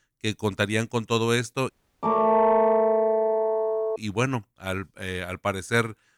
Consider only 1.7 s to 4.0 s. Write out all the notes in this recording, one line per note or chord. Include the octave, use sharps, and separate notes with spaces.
A3 A#4 D6